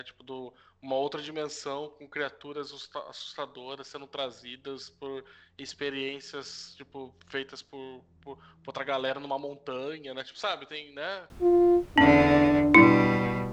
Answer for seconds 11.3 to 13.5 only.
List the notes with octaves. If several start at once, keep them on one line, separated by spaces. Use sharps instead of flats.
F4
E2 D3 C#4 D4
B2 G3 E4